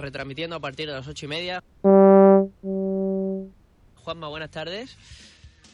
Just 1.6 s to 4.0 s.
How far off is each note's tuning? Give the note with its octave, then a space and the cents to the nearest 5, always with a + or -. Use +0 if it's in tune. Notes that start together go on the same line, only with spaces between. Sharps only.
G3 -10
G3 -35